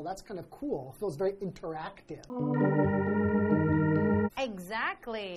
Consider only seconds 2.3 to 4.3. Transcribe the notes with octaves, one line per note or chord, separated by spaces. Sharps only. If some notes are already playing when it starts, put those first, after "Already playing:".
Already playing: B3
D3
A#4
G3
G2
G#3
G2
D#3
G2
G#3